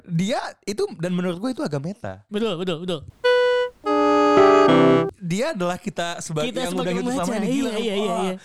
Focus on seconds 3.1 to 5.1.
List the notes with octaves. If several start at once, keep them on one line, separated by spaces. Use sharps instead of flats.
B4
D4 G#4
G4 E5
C3 E3